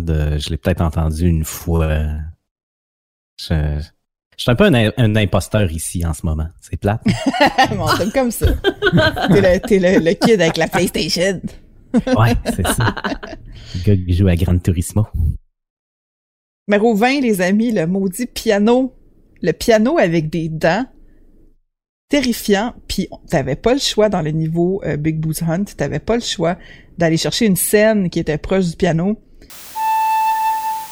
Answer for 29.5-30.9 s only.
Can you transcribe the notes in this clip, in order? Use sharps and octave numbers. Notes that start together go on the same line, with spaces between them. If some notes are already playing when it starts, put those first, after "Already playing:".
A5